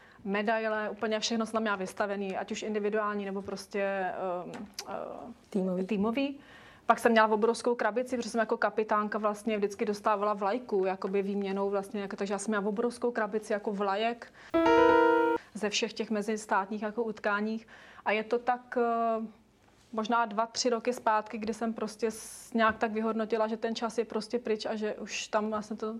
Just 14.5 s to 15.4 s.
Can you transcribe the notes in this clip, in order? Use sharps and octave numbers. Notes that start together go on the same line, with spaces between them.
E4
A#4
B4
A#4